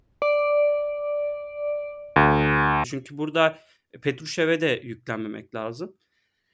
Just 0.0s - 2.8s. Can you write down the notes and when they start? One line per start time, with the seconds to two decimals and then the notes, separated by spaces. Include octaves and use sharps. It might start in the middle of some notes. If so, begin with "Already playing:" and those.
0.22 D5
2.16 D2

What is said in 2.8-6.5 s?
Çünkü burada Petrushev'e de yüklenmemek lazım.